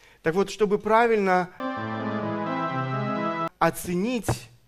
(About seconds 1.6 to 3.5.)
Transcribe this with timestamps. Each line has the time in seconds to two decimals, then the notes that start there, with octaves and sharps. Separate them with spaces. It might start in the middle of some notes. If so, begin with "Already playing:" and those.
Already playing: C4 D5
1.76 A2
2.00 G#3
2.22 E3
2.46 C4 E5
2.70 C3
2.93 G#3
3.16 E3